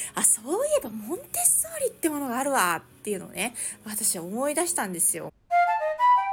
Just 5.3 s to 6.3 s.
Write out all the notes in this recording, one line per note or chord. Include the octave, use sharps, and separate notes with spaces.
F5
A5
D#5
B5
G5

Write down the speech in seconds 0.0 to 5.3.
あそういえばモンテッソーリってものがあるわっていうのをね私は思い出したんですよ。